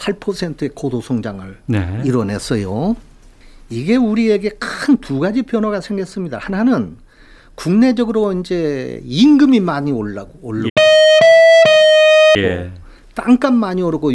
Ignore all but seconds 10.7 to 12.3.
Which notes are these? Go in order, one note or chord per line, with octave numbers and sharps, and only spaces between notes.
D#5
E5
D#5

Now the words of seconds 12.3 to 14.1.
예. 땅값 많이 오르고